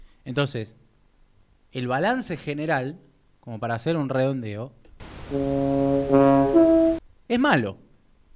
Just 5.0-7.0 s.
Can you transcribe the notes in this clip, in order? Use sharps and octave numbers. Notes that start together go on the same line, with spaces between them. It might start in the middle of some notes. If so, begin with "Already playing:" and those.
C#3
C#3
E4